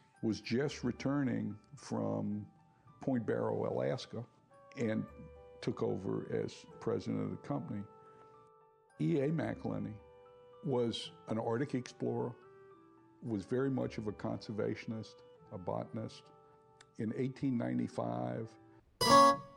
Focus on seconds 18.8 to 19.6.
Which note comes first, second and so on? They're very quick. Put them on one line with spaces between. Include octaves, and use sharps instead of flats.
B4 A#3 C#4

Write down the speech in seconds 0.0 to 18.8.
was just returning from Point Barrow, Alaska, and took over as president of the company. E.A. McIlhenny was an Arctic explorer, was very much of a conservationist, a botanist. In 1895,